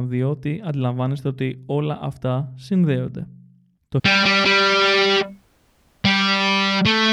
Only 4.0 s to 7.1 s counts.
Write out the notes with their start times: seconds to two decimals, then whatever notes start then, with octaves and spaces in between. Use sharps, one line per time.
4.05 G3
4.25 G3
4.45 G3
6.05 G3
6.86 A3